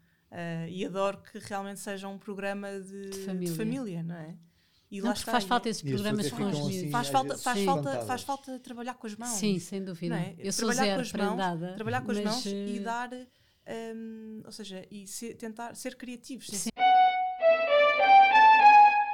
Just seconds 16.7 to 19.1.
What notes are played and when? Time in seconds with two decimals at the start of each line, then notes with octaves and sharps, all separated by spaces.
16.80 F#5
17.41 E5
17.71 D5
18.01 G5
18.31 A5
18.61 G#5